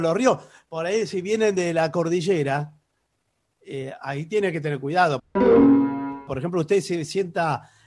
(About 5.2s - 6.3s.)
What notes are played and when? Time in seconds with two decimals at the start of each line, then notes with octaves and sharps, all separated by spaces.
5.35 G3
5.40 B3
5.46 A#3
5.51 A#2
5.56 C#3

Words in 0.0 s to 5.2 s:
Los ríos, por ahí, si vienen de la cordillera, eh, ahí tiene que tener cuidado.